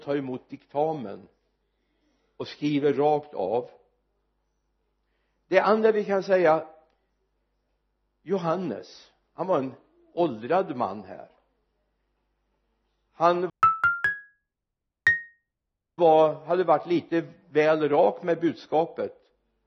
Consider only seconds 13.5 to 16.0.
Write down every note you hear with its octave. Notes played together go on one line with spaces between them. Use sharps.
E6
F6
G#6
A#6